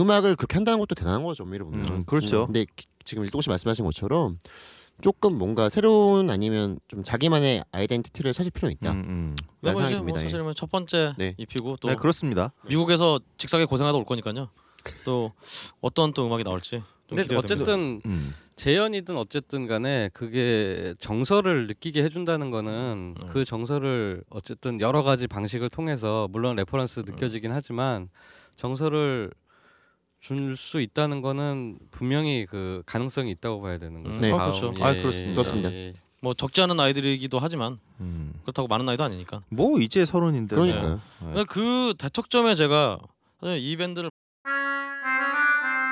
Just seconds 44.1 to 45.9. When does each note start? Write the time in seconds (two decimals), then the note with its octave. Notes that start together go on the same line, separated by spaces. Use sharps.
44.46 C#4
45.04 C4
45.19 C#4
45.34 D4
45.63 C4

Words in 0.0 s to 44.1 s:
음악을 그렇게 한다는 것도 대단한 거죠, 엄밀히 보면. 음, 그렇죠. 근데 기- 지금 일동 씨 말씀하신 것처럼 조금 뭔가 새로운 아니면 좀 자기만의 identity를 찾을 필요는 있다. 음, 음. 네, 뭐 생각이 뭐 듭니다. 예. 사실 은첫 번째 네. EP고 또네 그렇습니다. 미국에서 직사게 고생하다 올 거니까요. 또 어떤 또 음악이 나올지. 좀 근데. 어쨌든 음. 재현이든 어쨌든 간에 그게 정서를 느끼게 해준다는 거는 음. 그 정서를 어쨌든 여러 가지 방식을 통해서 물론 reference 느껴지긴 하지만 정서를 줄수 있다는 거는 분명히 그 가능성이 있다고 봐야 되는 거죠. 음, 네. 아, 그렇죠. 아, 그렇습니다. 그렇습니다. 예. 뭐 적지 않은 아이들이기도 하지만 음. 그렇다고 많은 나이도 아니니까. 뭐 이제 서른인데. 그러니까요. 근데 그 대척점에 제가 사실 이 밴드를